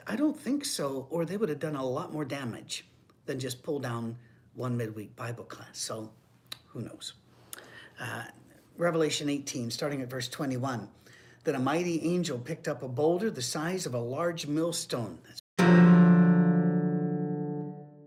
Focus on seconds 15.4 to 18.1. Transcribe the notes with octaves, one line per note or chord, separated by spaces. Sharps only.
D3 F3 F#3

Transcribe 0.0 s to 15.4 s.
I don't think so, or they would have done a lot more damage than just pull down one midweek Bible class. So who knows? Uh, Revelation 18, starting at verse 21. Then a mighty angel picked up a boulder the size of a large millstone, that's